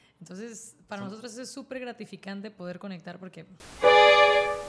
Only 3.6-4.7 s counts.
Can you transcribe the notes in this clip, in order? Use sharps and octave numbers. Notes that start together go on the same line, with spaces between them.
G#4 B4 D5